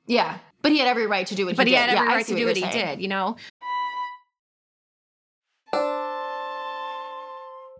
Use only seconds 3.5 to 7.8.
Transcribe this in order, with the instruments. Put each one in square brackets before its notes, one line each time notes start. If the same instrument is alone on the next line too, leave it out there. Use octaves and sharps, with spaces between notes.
[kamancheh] B5
[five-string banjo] D4 [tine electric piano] C5 E6 [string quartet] A5 [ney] C6